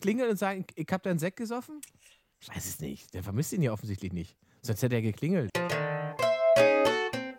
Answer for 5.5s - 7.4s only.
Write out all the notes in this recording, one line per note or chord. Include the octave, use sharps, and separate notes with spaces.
F3
D3 D#3
C5 E5
C#4 D#4 G#4
F#4 A4
C4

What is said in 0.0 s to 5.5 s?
klingeln und sagen, ich habe deinen Sekt gesoffen? Ich weiß es nicht. Der vermisst ihn ja offensichtlich nicht. Sonst hätte er geklingelt.